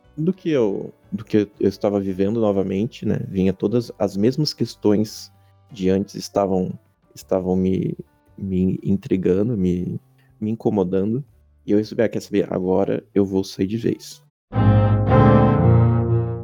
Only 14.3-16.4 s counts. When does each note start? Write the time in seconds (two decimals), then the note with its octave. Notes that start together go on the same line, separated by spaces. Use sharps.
14.52 A#1 G#2 C4
15.06 D2 A#2 D3 G#3 C4
15.55 F2 A#2
16.07 A#2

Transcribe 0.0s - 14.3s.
do que eu do que eu estava vivendo novamente, né? Vinha todas as mesmas questões de antes estavam estavam me, me intrigando, me, me incomodando. E eu disse, ah, quer saber, agora eu vou sair de vez.